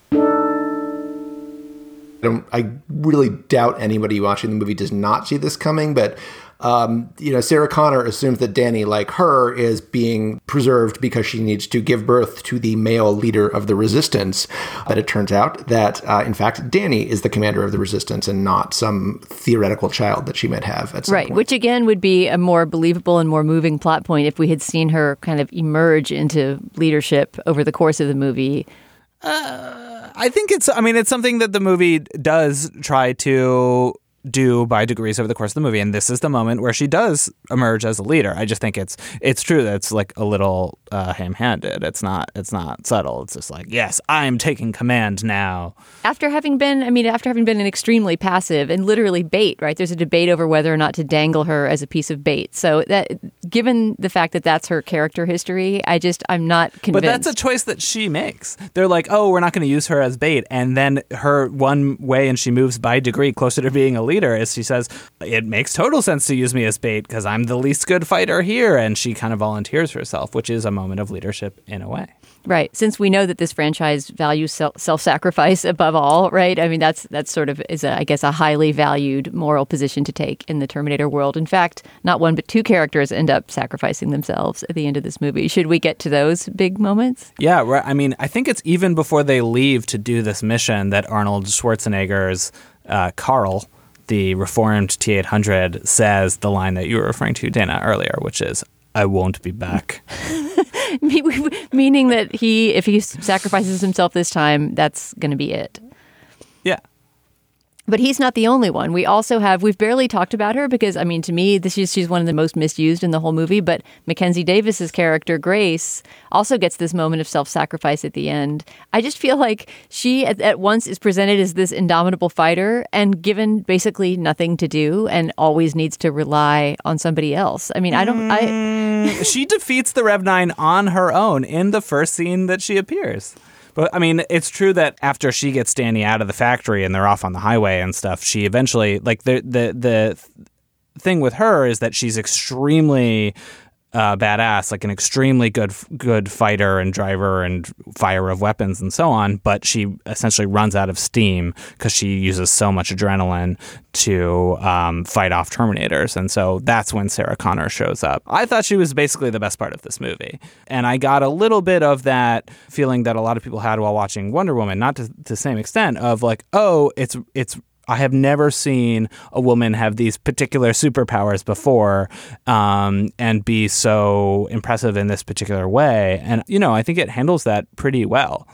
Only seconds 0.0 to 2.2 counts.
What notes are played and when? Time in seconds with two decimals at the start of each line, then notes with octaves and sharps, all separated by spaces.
0.12 D4 D#4 A4